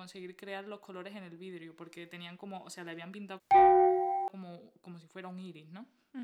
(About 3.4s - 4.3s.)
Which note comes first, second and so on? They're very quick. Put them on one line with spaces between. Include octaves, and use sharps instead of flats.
G5 F#4 F5